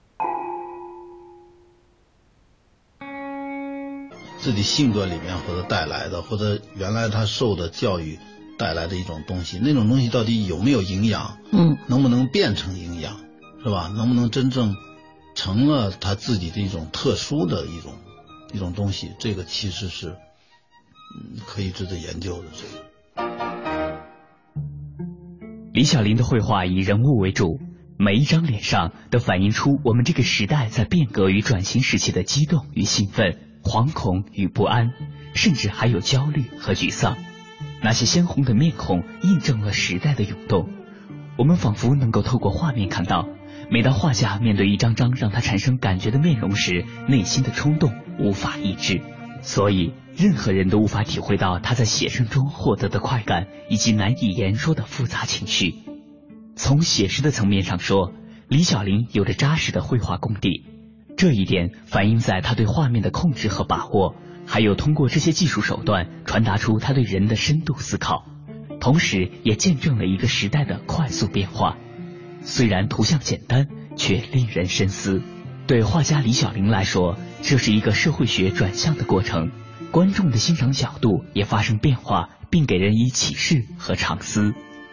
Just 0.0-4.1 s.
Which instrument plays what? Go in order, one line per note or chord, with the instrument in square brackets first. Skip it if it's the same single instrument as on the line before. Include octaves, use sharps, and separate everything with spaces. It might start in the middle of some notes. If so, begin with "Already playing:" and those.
[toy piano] F4 G#5 A5
[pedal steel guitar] C#4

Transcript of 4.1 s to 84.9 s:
自己性格里面或者带来的，或者原来他受的教育。带来的一种东西，那种东西到底有没有营养？嗯，能不能变成营养，是吧？能不能真正成了他自己的一种特殊的一种一种东西？这个其实是嗯可以值得研究的。这个李小林的绘画以人物为主，每一张脸上都反映出我们这个时代在变革与转型时期的激动与兴奋、惶恐与不安，甚至还有焦虑和沮丧。那些鲜红的面孔印证了时代的涌动，我们仿佛能够透过画面看到，每当画家面对一张张让他产生感觉的面容时，内心的冲动无法抑制，所以任何人都无法体会到他在写生中获得的快感以及难以言说的复杂情绪。从写实的层面上说，李小林有着扎实的绘画功底，这一点反映在他对画面的控制和把握。还有通过这些技术手段传达出他对人的深度思考，同时也见证了一个时代的快速变化。虽然图像简单，却令人深思。对画家李小玲来说，这是一个社会学转向的过程。观众的欣赏角度也发生变化，并给人以启示和长思。